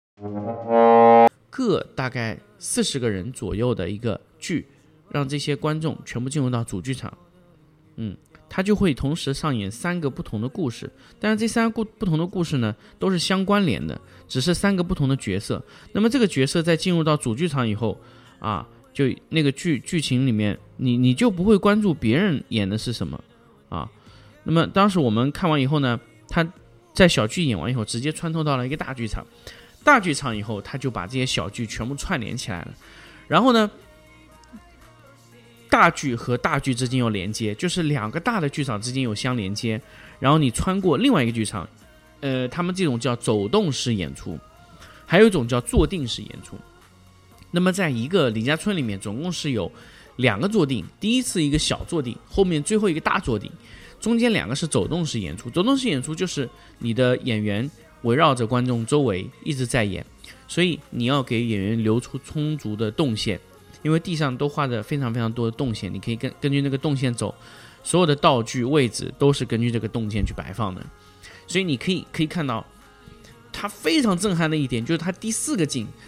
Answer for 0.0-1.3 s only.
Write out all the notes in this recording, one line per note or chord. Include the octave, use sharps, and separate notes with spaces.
G#2
G#2
A#2
A#2